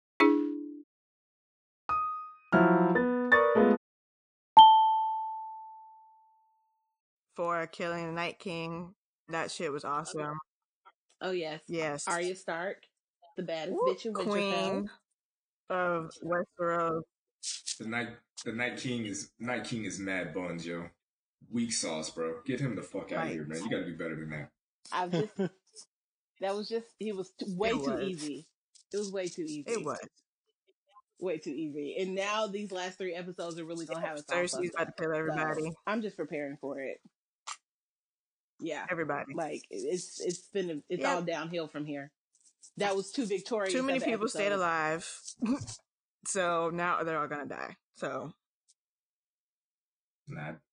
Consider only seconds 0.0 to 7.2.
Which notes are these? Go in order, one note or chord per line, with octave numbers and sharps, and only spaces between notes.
D4 E4 G#4
D#6
F3 F#3 E4 F6
B3 A6
A#4 B4 D5 C#6 D#6 A6
G#3 A3 B3 F4
A5 G7